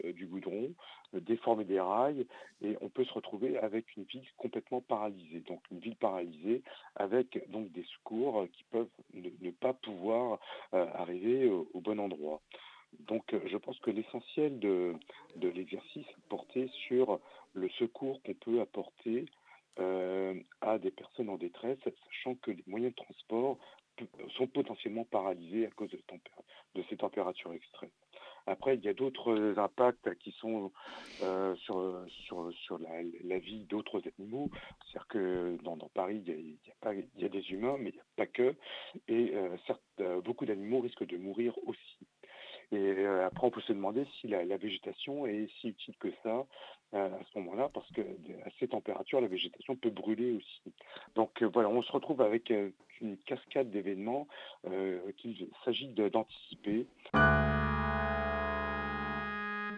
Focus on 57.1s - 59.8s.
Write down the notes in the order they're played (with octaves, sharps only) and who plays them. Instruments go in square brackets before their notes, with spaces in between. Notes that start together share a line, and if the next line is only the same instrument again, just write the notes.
[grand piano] D2 D6 F#6 [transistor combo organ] G#3